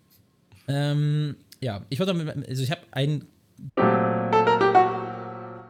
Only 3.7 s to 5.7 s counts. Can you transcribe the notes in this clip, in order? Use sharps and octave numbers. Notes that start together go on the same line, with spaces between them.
A#2 F#3 A3 C4 G4
A4
A#4
G4
F#4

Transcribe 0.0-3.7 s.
Ähm, ja, ich würde also ich habe einen